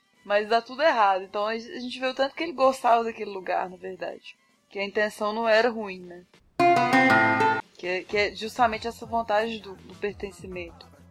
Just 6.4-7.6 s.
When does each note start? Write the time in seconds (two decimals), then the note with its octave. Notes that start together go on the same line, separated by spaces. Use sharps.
6.60 F4
6.76 B3
6.93 C4
7.10 A2
7.40 A4